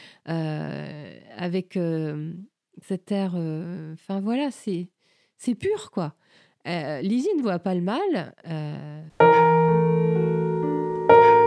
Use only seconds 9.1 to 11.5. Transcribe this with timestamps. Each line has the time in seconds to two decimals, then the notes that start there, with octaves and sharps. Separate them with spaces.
9.20 E3 A#4
9.68 A3
10.15 F#4
10.62 D4
11.09 A2 A#4